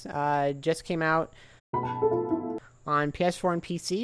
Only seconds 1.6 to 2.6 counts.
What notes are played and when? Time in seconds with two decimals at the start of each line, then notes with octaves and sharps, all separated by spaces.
1.73 B2 B5
1.83 A5
2.02 A4
2.11 F4
2.31 E4